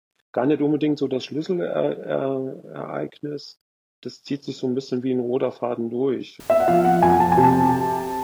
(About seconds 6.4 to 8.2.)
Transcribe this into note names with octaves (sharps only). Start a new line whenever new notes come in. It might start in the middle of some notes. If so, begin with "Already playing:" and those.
E5
F#5
F3 F5
F#5
F2 G#5
A5
G#5
C3
A5